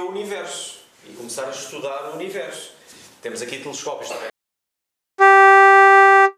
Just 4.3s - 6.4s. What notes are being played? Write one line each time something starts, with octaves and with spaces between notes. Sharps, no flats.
G4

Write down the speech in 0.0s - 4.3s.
é o universo e começar a estudar o universo. Temos aqui telescópios também